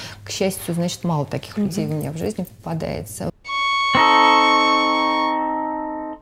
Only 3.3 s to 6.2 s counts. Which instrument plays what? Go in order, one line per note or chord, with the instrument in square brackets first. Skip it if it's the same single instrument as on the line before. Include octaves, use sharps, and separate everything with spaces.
[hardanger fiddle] C#6
[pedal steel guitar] C4 D#4 A4